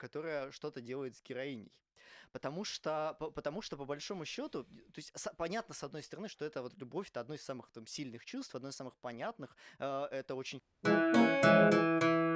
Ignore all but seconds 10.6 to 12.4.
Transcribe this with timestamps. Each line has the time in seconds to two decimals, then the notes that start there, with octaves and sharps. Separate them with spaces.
10.85 E3 F3 G#3
11.14 G3 A#3 C#4
11.43 E3 F3 G#3
11.72 E3
12.01 E3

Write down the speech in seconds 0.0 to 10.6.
которая что-то делает с героиней. Потому что, по- потому что по большому счету, то есть с- понятно с одной стороны, что это вот любовь, это одно из самых там, сильных чувств, одно из самых понятных, э, это очень